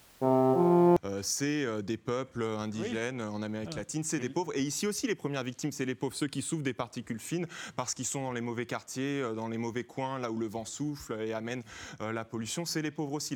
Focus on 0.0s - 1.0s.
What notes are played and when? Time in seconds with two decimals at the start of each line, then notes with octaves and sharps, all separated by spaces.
0.22 C3
0.55 F3